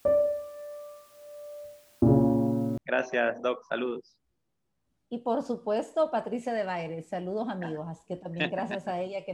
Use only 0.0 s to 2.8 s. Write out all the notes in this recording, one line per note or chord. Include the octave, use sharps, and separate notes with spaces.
D5
A#2 C#3